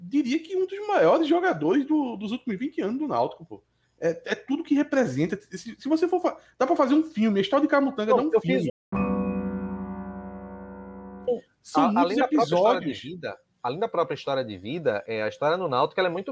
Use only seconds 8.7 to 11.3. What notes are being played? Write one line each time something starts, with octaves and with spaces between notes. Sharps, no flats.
C2 F#2 B3 C#6 D6 D#7